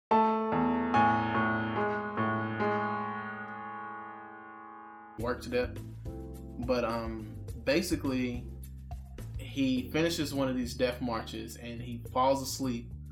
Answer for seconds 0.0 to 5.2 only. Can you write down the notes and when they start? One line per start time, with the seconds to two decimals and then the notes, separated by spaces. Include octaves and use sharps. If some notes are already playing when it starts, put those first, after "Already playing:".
0.11 A3 A5
0.52 E2
0.94 A2 G#5
1.35 A2
1.76 G#3
2.17 A2
2.60 G#3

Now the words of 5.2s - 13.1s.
work to death. But um, basically, he finishes one of these death marches and he falls asleep